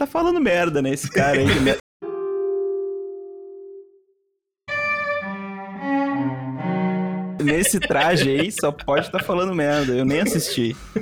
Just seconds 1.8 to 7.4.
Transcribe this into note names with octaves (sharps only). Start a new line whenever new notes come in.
F4 G4 G#4
D5
G3
C#4
C3
D#3 F#3